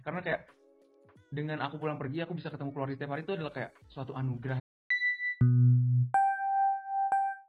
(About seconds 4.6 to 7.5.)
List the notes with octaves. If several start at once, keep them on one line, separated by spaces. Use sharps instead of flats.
B6
B2
G5
G5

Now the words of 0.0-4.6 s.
Karena kayak dengan aku pulang pergi aku bisa ketemu keluarga setiap hari itu adalah kayak suatu anugerah